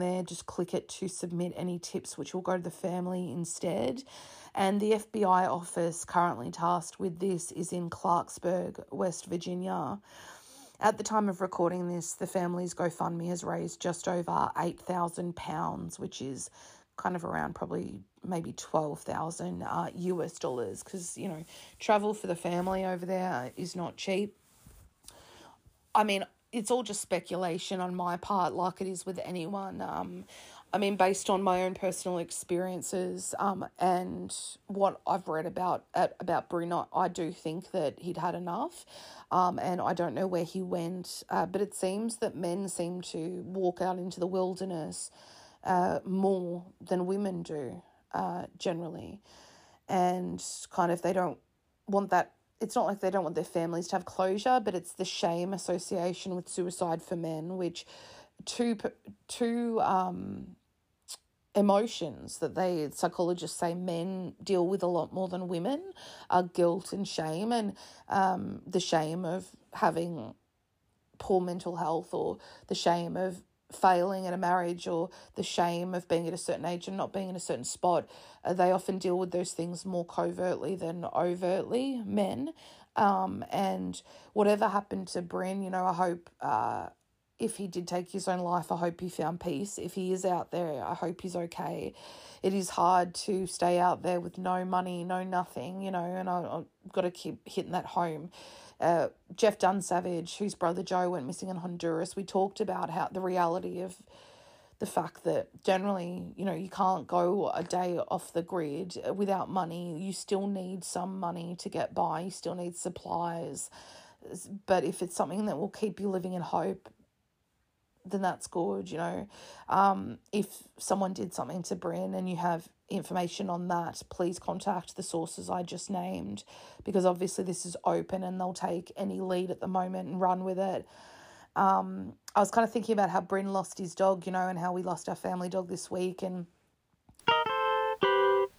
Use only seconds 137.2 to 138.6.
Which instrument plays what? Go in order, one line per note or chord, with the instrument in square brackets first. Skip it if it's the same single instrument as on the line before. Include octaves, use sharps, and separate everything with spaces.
[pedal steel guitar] A#4 D#5
A4 C5
G4 B4 C5 B5